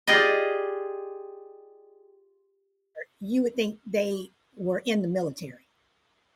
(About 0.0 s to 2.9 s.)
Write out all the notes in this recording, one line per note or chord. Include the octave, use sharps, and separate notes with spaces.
F4 G4 G#4 D5 D#5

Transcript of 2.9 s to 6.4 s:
You would think they were in the military,